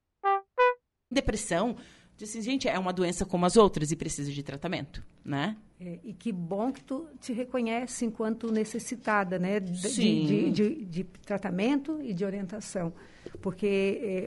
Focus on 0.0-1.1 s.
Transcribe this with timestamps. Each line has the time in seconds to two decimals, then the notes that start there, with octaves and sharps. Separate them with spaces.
0.25 G4
0.59 B4